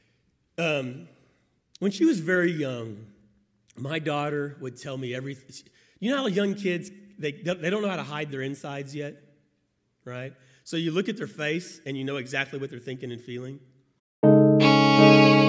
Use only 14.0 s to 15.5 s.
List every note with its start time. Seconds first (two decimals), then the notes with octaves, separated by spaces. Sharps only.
14.23 C#3 G#3 D#4 A4 D#5
14.60 C#4
14.98 C#3 G#3 D#4 A4 D#5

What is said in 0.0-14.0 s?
um, when she was very young, my daughter would tell me everything. You know how young kids they they don't know how to hide their insides yet, right? So you look at their face and you know exactly what they're thinking and feeling